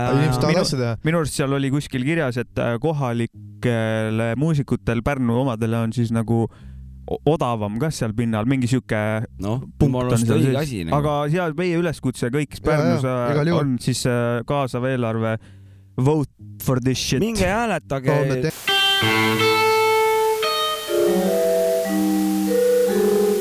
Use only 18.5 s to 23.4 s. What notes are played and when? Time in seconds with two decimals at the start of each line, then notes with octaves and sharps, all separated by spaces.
18.69 G4
19.02 A2
19.40 A4
20.44 D#5
20.87 F4 G#4 A4 D5 D#5
21.07 F#3 G3 C#5
21.22 G4 B4 E5
21.85 G3 D#4
22.47 A#4 B4
22.87 G3 G#3 F#4 G#4 A4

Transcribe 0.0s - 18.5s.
ja, inimesed ja tahavad asja teha. minu arust seal oli kuskil kirjas, et äh, kohalikele muusikutel, Pärnu omadele on siis nagu odavam ka seal pinnal, mingi sihuke noh, nagu. aga seal meie üleskutse kõik, Pärnus äh, igal juhul. on siis äh, kaasav eelarve, vote for this shit. minge hääletage